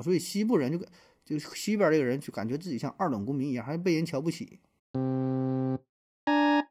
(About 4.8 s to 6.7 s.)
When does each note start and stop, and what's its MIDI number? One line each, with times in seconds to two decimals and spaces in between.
4.95 5.76 48
6.27 6.60 62
6.27 6.60 80
6.27 6.60 82